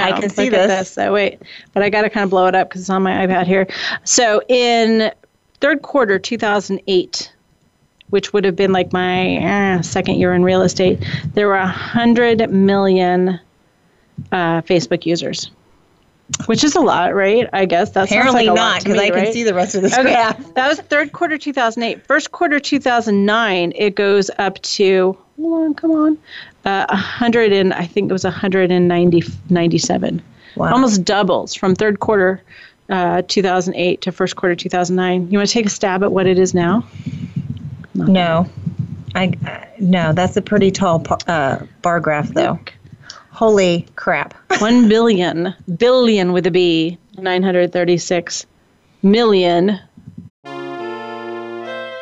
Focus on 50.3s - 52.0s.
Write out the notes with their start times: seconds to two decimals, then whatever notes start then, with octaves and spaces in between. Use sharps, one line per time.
50.45 C#3 F4
50.78 A#2 A4
51.61 C5 E5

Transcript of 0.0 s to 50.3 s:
I can Look see this. this. So wait, but I got to kind of blow it up because it's on my iPad here. So in third quarter 2008, which would have been like my eh, second year in real estate, there were 100 million uh, Facebook users, which is a lot, right? I guess that's Apparently like a not, because I can right? see the rest of this Okay, graph. that was third quarter 2008. First quarter 2009, it goes up to hold on, come on, uh, 100 and I think it was 190 97. Wow. Almost doubles from third quarter uh, 2008 to first quarter 2009. You want to take a stab at what it is now? No, I no. That's a pretty tall uh, bar graph, though. Holy crap! One billion, billion with a B, 936 million